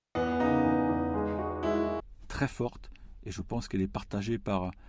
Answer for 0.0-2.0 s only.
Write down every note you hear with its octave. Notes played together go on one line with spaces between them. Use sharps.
E2 B3
C#3 D#4
E2
E2
G#3
F#4
G#3 E4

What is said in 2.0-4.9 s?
très forte et je pense qu'elle est partagée par,